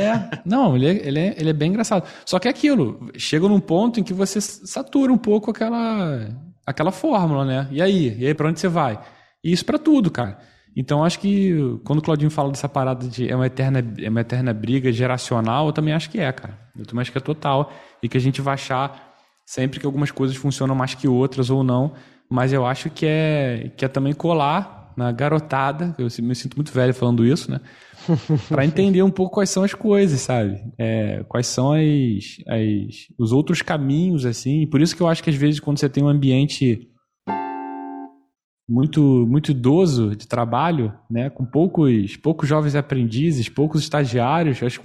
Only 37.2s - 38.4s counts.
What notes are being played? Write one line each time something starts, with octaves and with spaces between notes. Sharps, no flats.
C#4 F4 G4 F5 A5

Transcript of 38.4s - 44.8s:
muito muito idoso de trabalho, né, com poucos poucos jovens aprendizes, poucos estagiários, acho que